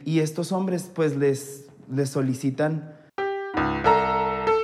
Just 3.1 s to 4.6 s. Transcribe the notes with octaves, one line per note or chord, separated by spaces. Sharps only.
G4
C#2 G#2
C2 A4 A#5
A4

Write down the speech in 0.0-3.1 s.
y, estos hombres pues les, les solicitan